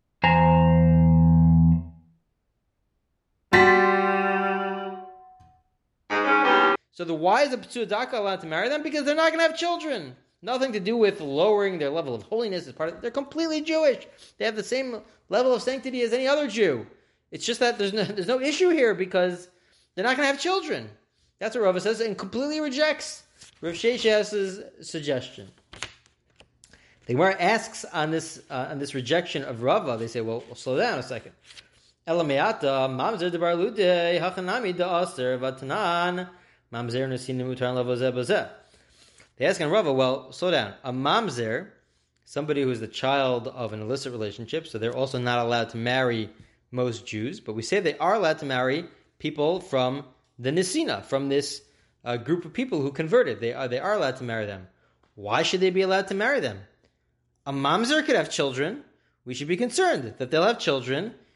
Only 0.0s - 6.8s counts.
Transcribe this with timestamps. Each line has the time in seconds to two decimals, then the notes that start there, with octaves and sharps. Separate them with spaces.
0.23 E2 C5 G#5 A#5
3.53 G3 F#4 C6 A6 B6
6.10 G#2 G#3
6.24 G#2 C#4
6.44 D#2 E3 G3 B3 C#4 G4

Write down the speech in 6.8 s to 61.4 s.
So the why is a Psuadaka allowed to marry them? Because they're not going to have children. Nothing to do with lowering their level of holiness as part of They're completely Jewish. They have the same level of sanctity as any other Jew. It's just that there's no, there's no issue here because they're not going to have children. That's what Rava says and completely rejects Rav Sheshes's suggestion. The Gemara asks on this uh, on this rejection of Rava. They say, "Well, slow down a second. Elameata mamzer debar lude hachanami da aser vatanan mamzer nesinim mutar lavozeh They ask on Rava, "Well, slow down. A mamzer, somebody who is the child of an illicit relationship, so they're also not allowed to marry most Jews, but we say they are allowed to marry people from the Nisina, from this uh, group of people who converted. They are they are allowed to marry them. Why should they be allowed to marry them?" A mamzer could have children. We should be concerned that they'll have children,